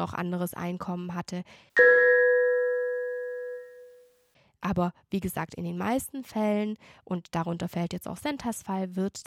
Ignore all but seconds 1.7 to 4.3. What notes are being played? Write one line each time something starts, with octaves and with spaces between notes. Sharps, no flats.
B4 G#6 A#6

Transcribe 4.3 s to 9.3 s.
Aber wie gesagt, in den meisten Fällen, und darunter fällt jetzt auch Sentas Fall, wird